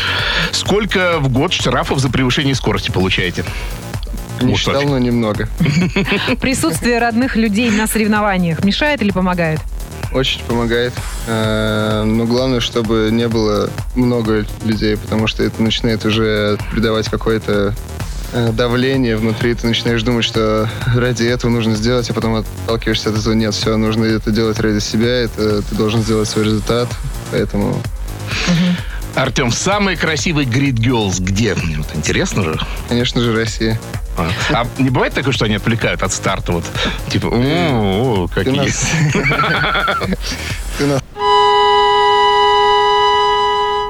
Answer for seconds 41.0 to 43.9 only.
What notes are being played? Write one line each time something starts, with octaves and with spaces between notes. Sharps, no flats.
G#4 B5